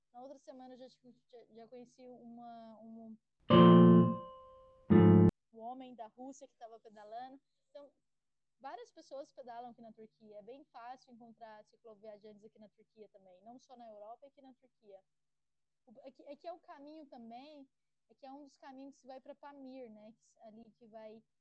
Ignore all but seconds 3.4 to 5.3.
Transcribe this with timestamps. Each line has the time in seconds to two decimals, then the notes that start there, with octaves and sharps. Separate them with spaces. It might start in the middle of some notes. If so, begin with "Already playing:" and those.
3.50 A#2 F3 A3 C5 D5
4.90 G#2 F3 A3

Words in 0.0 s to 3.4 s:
Na outra semana eu já, já, já conheci uma, um,